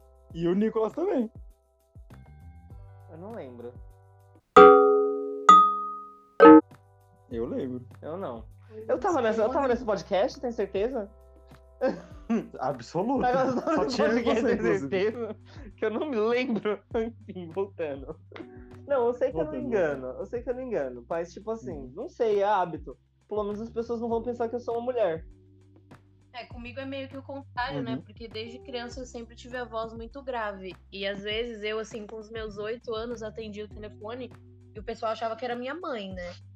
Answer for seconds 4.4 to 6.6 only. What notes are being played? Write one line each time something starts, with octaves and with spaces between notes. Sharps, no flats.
C#4 G#4 B4 D#6
D#6
D#4 A#4 C#5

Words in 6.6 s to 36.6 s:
Eu lembro. Eu não. Eu tava, nessa, eu tava nesse podcast, tem certeza? Absoluto. Tava tinha podcast, você, tem certeza? Que eu não me lembro. Enfim, voltando. Não, eu sei que eu não Voltando. engano. Eu sei que eu não engano. Mas, tipo assim, Uhum. não sei, é hábito. Pelo menos as pessoas não vão pensar que eu sou uma mulher. É, comigo é meio que o contrário, né? Uhum. Porque desde criança eu sempre tive a voz muito grave. E às vezes eu, assim, com os meus oito anos, atendia o telefone e o pessoal achava que era minha mãe, né?